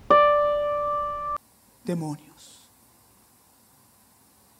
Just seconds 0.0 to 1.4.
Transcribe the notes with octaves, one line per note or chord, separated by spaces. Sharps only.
D5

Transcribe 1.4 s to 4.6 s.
demonios.